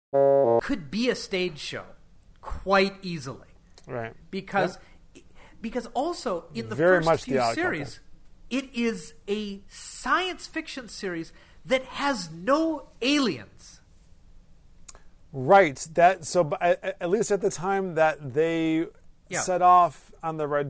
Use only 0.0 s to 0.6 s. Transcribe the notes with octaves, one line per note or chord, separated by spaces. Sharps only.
C#3
A#2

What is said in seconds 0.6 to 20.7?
could be a stage show quite easily Right. because because also in the Very first The few Odd series it is a science fiction series that has no aliens Right. That so at at least at the time that they Yeah. set off on the Red